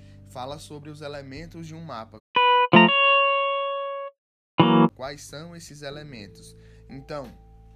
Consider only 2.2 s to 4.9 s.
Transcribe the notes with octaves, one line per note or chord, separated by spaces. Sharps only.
B4
F3 A3 A#5
C#5
E3 F#3 A#3